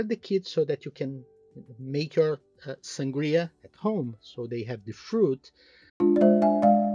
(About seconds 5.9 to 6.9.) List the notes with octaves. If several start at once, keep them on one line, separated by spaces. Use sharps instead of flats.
G#3 D4 F4
D5
G#3 C5 E5
D4 E5 G#5
G#3 D5 F5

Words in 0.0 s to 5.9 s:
the kit so that you can make your uh, sangria at home. So they have the fruit,